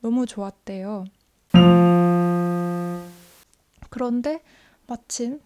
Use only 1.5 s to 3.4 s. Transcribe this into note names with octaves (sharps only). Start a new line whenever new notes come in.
F3 F7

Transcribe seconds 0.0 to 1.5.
너무 좋았대요.